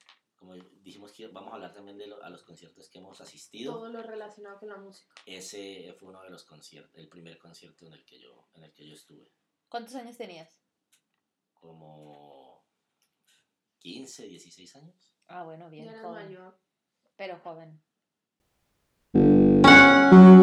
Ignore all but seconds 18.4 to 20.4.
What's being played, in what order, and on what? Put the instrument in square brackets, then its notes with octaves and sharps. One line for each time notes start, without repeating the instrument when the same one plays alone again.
[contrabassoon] G1
[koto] C#4 F#5
[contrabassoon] F#3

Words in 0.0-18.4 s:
Como dijimos que vamos a hablar también de lo- a los conciertos que hemos asistido. Todo lo relacionado con la música. Ese fue uno de los conciertos, el primer concierto en el que yo, en el que yo estuve. ¿Cuántos años tenías? Como 15, 16 años. Ah, bueno, Ya bien eras joven. mayor. Pero joven.